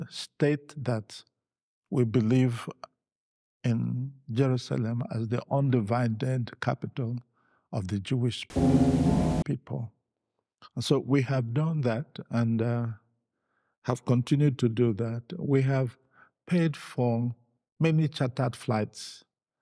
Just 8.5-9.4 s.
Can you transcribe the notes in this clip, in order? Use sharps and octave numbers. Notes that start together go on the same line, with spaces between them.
E2 C#3 F3 C4 F4
G#1 G#2 F3